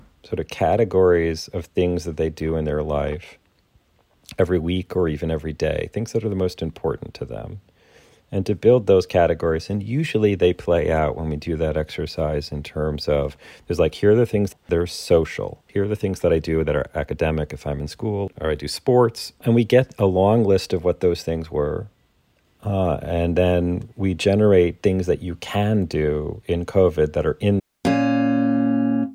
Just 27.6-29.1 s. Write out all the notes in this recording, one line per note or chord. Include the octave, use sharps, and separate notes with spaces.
A#2 C#4